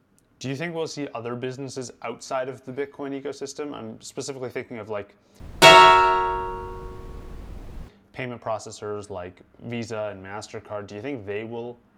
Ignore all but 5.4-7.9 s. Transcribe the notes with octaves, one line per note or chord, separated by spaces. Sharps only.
F#4 A#4 C#5 E5